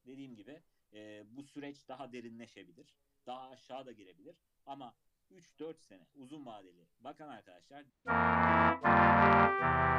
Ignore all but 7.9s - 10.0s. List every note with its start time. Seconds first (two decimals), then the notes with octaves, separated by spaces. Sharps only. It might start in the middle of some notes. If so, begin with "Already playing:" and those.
8.07 F2 E3 A#3 A#4
8.46 E4
8.83 F2 D3 G3 A#3 F4
9.21 G4
9.60 E2 C3 E3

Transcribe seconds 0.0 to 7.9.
dediğim gibi e, bu süreç daha derinleşebilir. Daha aşağı da girebilir. Ama 3-4 sene uzun vadeli bakan arkadaşlar